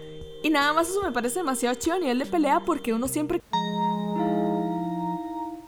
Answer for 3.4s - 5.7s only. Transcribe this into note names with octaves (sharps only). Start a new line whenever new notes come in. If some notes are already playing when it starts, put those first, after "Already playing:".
F3 G#3 A#5
D#4 E4 F5